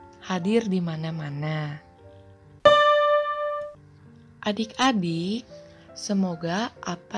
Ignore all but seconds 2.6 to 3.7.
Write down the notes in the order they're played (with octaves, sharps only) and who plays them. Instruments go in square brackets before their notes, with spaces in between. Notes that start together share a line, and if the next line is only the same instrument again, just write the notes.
[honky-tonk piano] D5